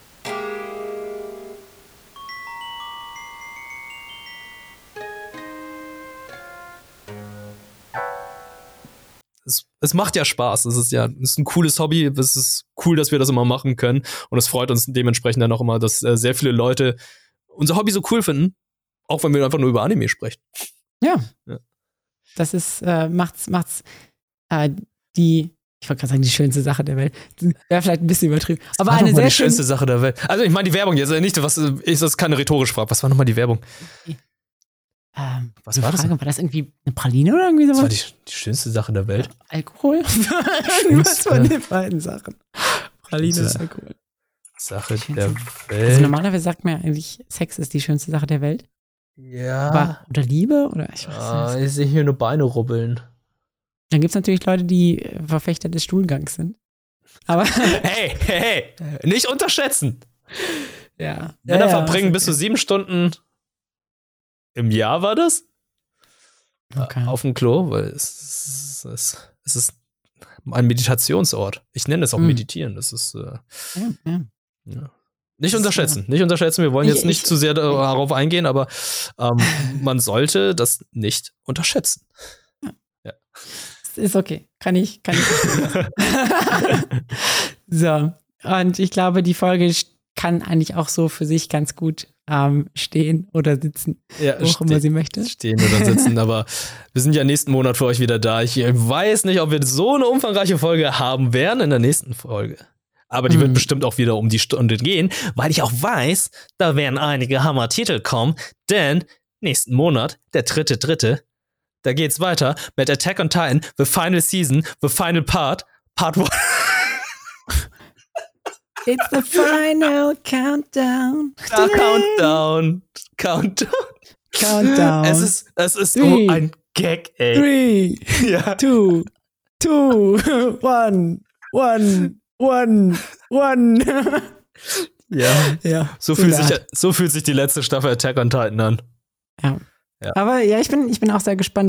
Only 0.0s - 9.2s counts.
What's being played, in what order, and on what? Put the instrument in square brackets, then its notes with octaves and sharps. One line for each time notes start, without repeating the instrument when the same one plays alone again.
[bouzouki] G#3 A#3 E4 G4
[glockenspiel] C#6
B6
A#5
F#7
D6
C7
C7
C#7
C#7
F7
G7
B6
[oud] G#4 D#5 [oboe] G#5
[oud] D#4 D#5 [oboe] C5
[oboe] F4 [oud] C#5 F5
[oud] G#2
[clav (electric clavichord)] B4 C#5 E5 F#5 G5 A5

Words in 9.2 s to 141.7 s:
es es, macht ja Spaß. Es ist ja, es ist ein cooles Hobby. Es ist cool, dass wir das immer machen können. Und es freut uns dementsprechend dann auch immer, dass äh, sehr viele Leute unser Hobby so cool finden. Auch wenn wir einfach nur über Anime sprechen. Ja. Ja. Das ist, äh, macht's, macht's äh, die, ich wollte gerade sagen, die schönste Sache der Welt. Wäre vielleicht ein bisschen übertrieben. Aber war eine sehr die schönste Sache der Welt. Also ich meine die Werbung jetzt äh, nicht, was ist das keine rhetorische Frage. Was war nochmal die Werbung? Ähm, Was war das Frage, War das irgendwie eine Praline oder irgendwie Das war sowas? die, die schönste Sache der Welt. Alkohol? Was von den beiden Sachen? Praline oder Alkohol? Sache der Also Welt. normalerweise sagt man ja eigentlich, Sex ist die schönste Sache der Welt. Ja. Aber, oder Liebe? Oder ich weiß Ah, nicht. ich sehe hier nur Beine rubbeln. Dann gibt es natürlich Leute, die Verfechter des Stuhlgangs sind. Aber Hey, hey, hey, nicht unterschätzen. ja. Männer ja, verbringen ist bis zu sieben Stunden im Jahr, war das? Okay. Auf dem Klo, weil es, es, es ist ein Meditationsort. Ich nenne es auch Hm. Meditieren. Das ist äh, Ja, ja. ja. Nicht unterschätzen. Nicht unterschätzen. Wir wollen jetzt nicht ich- zu sehr darauf eingehen, aber ähm, man sollte das nicht unterschätzen. Ist okay. Kann ich, kann ich. so. Und ich glaube, die Folge kann eigentlich auch so für sich ganz gut ähm, stehen oder sitzen, Ja, wo auch immer sie möchte. stehen oder sitzen, aber wir sind ja nächsten Monat für euch wieder da. Ich weiß nicht, ob wir so eine umfangreiche Folge haben werden in der nächsten Folge. Aber die wird Hm. bestimmt auch wieder um die Stunde gehen, weil ich auch weiß, da werden einige Hammer-Titel kommen, denn nächsten Monat, der dritte, dritte, da geht's weiter mit Attack on Titan, The Final Season, The Final Part, Part 1. It's the final countdown. Countdown, Countdown. Countdown. Es ist, es ist so Three. ein Gag, ey. Three, Ja. two, two, one, one, one, one. Ja. ja. So fühlt, sich, so fühlt sich die letzte Staffel Attack on Titan an. Ja. Ja. Aber ja, ich bin, ich bin auch sehr gespannt.